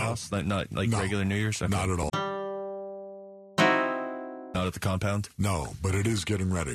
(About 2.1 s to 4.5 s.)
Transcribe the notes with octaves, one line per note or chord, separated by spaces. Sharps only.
G3
C4 D#4 E4 F#4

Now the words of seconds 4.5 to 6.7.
Not at the compound. No, but it is getting ready.